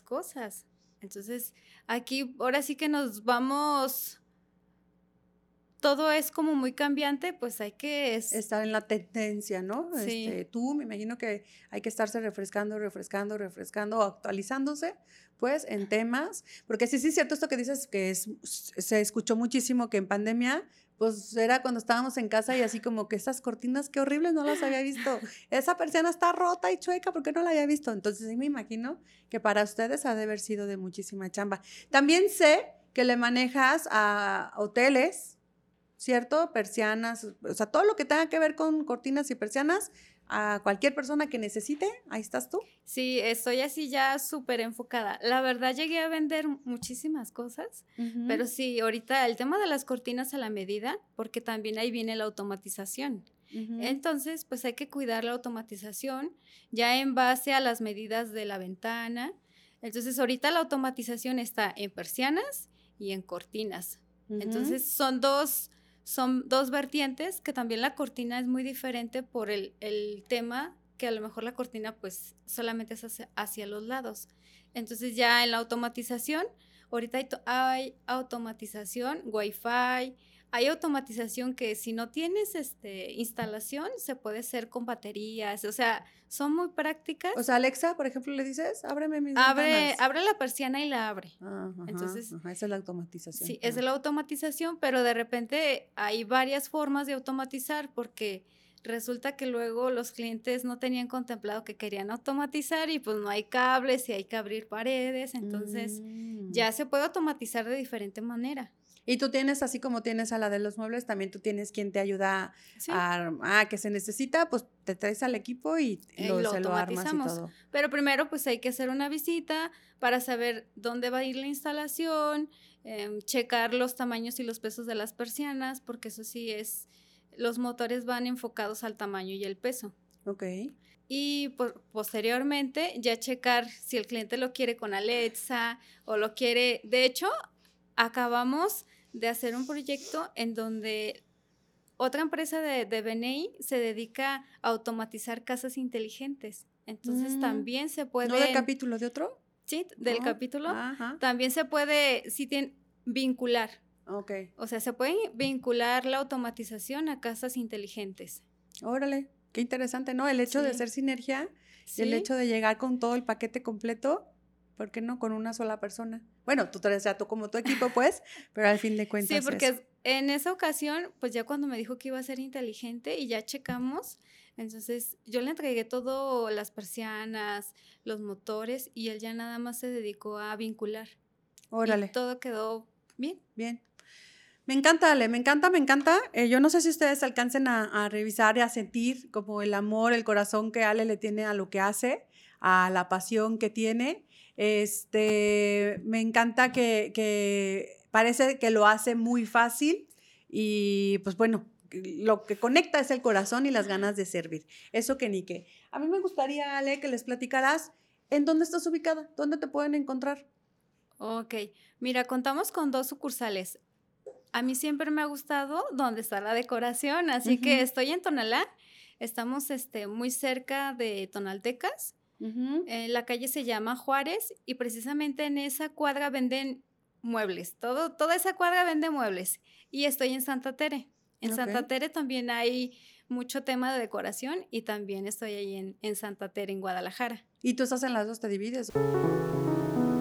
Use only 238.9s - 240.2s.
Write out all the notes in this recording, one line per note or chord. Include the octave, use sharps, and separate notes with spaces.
C#3 A4
F#4
E3 E4
F#4
C#3 E4
D#4
E3
B3